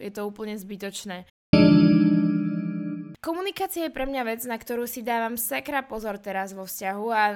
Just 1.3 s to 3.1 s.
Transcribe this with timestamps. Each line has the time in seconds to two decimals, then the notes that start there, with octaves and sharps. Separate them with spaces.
1.53 D3 E3 F3 G#3 D4 D#4